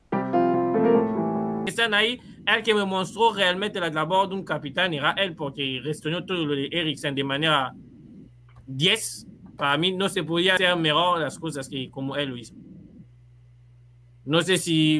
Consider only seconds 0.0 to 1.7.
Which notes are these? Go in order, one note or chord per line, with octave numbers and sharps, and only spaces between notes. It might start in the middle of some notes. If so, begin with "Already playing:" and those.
C3 G3 G4
F3 C4 F4
C3 F4
F3 A3 C4 A4
A#3 A#4
A2 A3 A4
E3 G3
A2